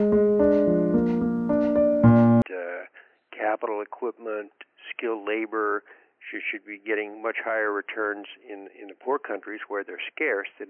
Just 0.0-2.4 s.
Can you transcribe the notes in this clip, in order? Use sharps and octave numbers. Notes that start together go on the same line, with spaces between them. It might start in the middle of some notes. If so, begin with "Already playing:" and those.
Already playing: G#3
G#3
D4
F3
A#3
A#3
D4
D5
A#2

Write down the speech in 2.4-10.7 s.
uh, capital equipment, skilled labor should should be getting much higher returns in in the poor countries where they're scarce than